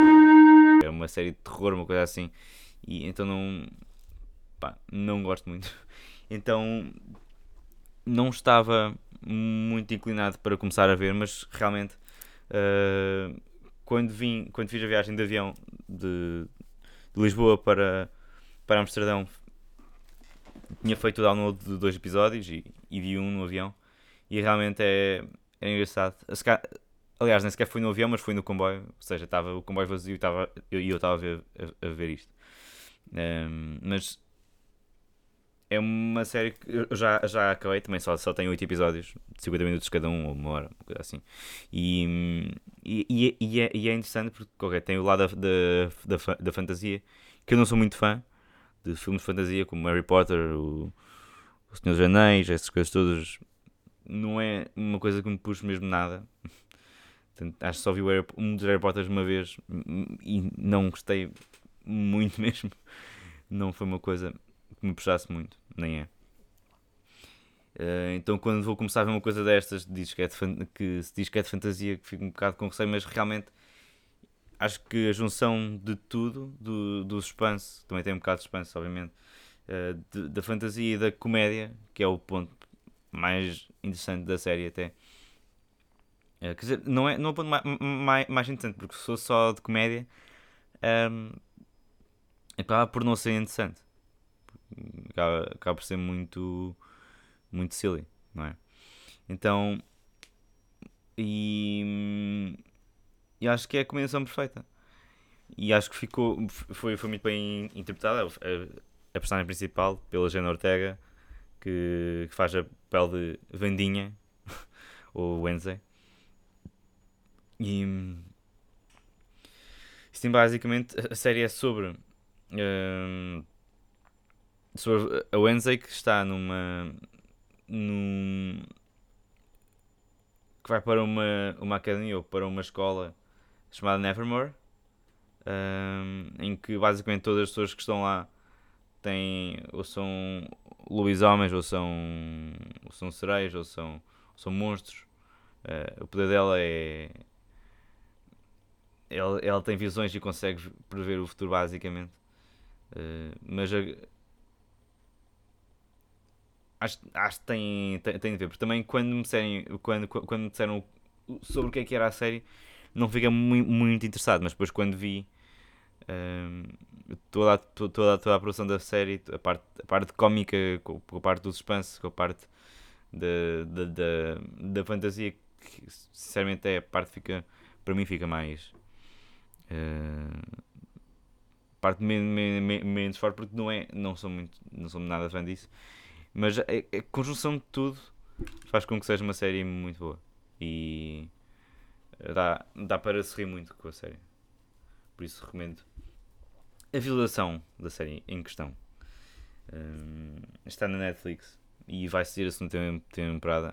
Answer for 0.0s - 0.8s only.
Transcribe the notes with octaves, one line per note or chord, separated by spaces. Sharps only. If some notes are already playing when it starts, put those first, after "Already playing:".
Already playing: D#4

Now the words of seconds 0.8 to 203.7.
é uma série de terror, uma coisa assim, e então não. pá, não gosto muito. Então não estava muito inclinado para começar a ver, mas realmente uh, quando vim, quando fiz a viagem de avião de, de Lisboa para, para Amsterdão, tinha feito o download de dois episódios e, e vi um no avião, e realmente é era engraçado. Aliás, nem sequer fui no avião, mas fui no comboio. Ou seja, estava o comboio vazio e eu, estava a ver, a, a ver isto. Um, mas é uma série que eu já, já acabei, também só, só tem 8 episódios, de 50 minutos cada um, ou uma hora, uma coisa assim. E, e, e, é, e é interessante porque okay, tem o lado da, da, da, da, fantasia, que eu não sou muito fã de filmes de fantasia como Harry Potter, o, o Senhor dos Anéis, essas coisas todas não é uma coisa que me puxe mesmo nada. Portanto, acho que só vi um dos Harry Potters uma vez e não gostei muito mesmo. Não foi uma coisa que me puxasse muito, nem é. Uh, então quando vou começar a ver uma coisa destas, diz que, é de, que se diz que é de fantasia, que fico um bocado com receio, mas realmente acho que a junção de tudo, do, do suspense, também tem um bocado de suspense, obviamente, uh, da fantasia e da comédia, que é o ponto mais interessante da série até. Uh, quer dizer, não é, não é o ponto mais, mais, mais interessante, porque se fosse só de comédia, um, acaba por não ser interessante. Acaba, acaba por ser muito, muito silly, não é? Então, e, e acho que é a combinação perfeita. E acho que ficou, foi, foi muito bem interpretada. A, a personagem principal, pela Jenna Ortega, que, que faz a pele de Vandinha, ou Wednesday. E Sim, basicamente a série é sobre, uh, sobre a Wednesday que está numa. Num, que vai para uma, uma academia ou para uma escola chamada Nevermore, um, em que basicamente todas as pessoas que estão lá têm ou são lobisomens, ou são, ou são sereios, ou são, ou são monstros. Uh, o poder dela é ela, ela tem visões e consegue prever o futuro, basicamente. Uh, mas a, acho, acho que tem, tem, tem de ver, porque também quando me disserem, quando, quando me disseram sobre o que é que era a série, não fiquei muito, muito interessado, mas depois quando vi toda, toda, toda a produção da série, a parte, a parte cómica, com a parte do suspense, com a parte da, da, da, da fantasia, que sinceramente é a parte fica, para mim fica mais Uh, parte menos, menos, menos forte porque não, é, não, sou muito, não sou nada fã disso. Mas a, a, conjunção de tudo faz com que seja uma série muito boa. E dá, dá para se rir muito com a série. Por isso recomendo a visualização da série em questão. Um, está na Netflix e vai ser a segunda temporada.